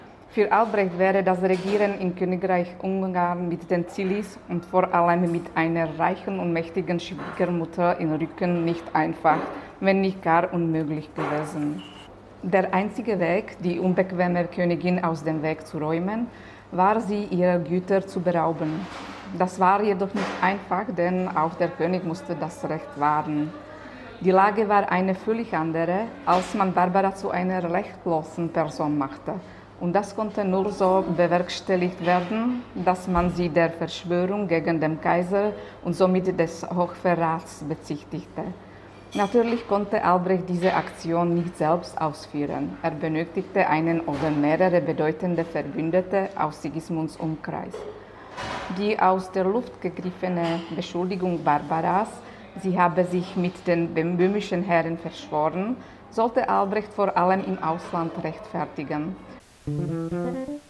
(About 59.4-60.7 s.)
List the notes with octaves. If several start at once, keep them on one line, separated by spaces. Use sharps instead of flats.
D3
F3
E3
F3
B3
C4
D4